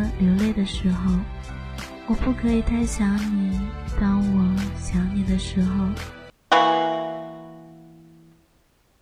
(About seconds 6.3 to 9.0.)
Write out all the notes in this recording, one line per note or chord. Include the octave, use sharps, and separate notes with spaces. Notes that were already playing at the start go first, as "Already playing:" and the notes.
E3 A#3 E4 F#4